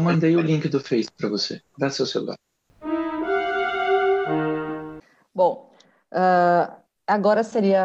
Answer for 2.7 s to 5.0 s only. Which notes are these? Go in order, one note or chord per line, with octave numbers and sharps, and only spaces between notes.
D#4 E4
G4 F5 F#5
D#3